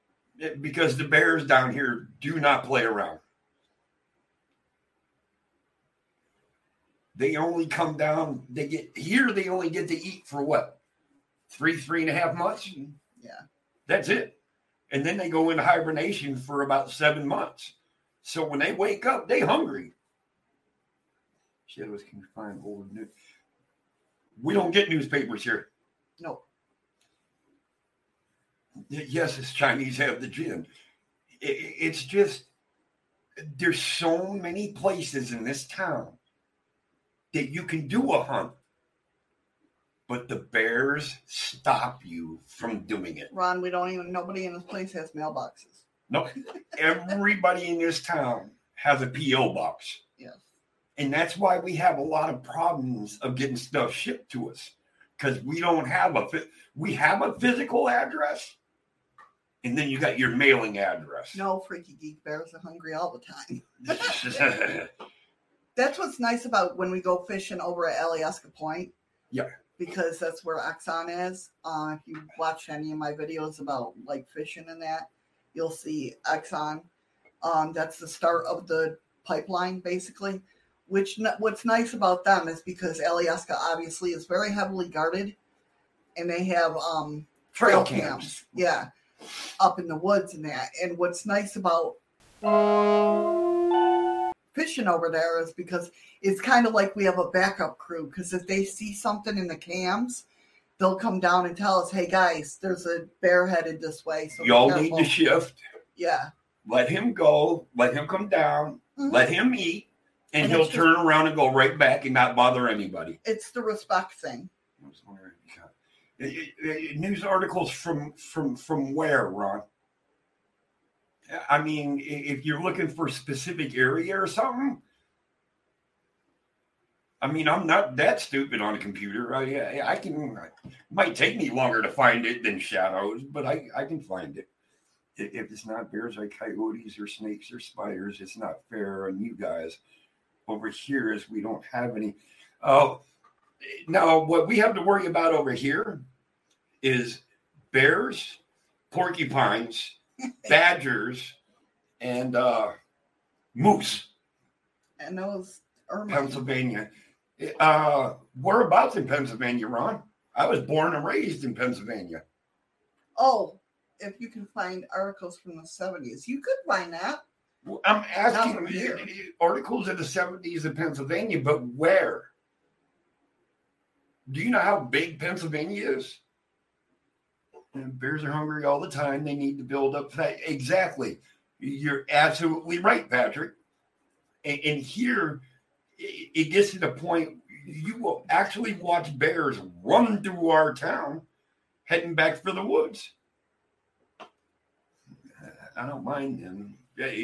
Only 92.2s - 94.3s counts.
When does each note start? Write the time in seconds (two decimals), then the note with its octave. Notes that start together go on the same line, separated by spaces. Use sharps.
92.44 G#3 E5 F5 C6
93.10 F4
93.71 F#5 A5